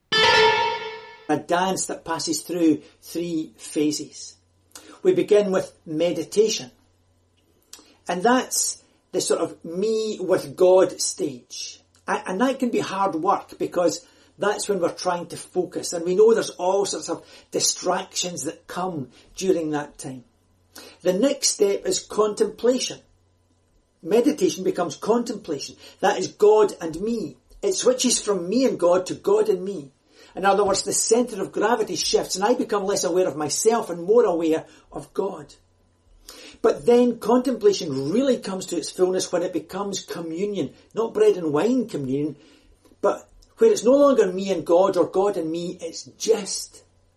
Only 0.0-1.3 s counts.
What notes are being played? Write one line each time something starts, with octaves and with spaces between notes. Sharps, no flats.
A4
A#4
A4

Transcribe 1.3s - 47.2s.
a dance that passes through three phases. We begin with meditation. And that's the sort of me with God stage. And that can be hard work because that's when we're trying to focus. And we know there's all sorts of distractions that come during that time. The next step is contemplation. Meditation becomes contemplation. That is God and me. It switches from me and God to God and me. In other words, the centre of gravity shifts and I become less aware of myself and more aware of God. But then contemplation really comes to its fullness when it becomes communion, not bread and wine communion, but where it's no longer me and God or God and me, it's just